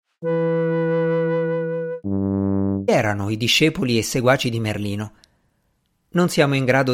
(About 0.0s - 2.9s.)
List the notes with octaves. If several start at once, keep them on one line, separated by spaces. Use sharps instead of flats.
E3 B4
G2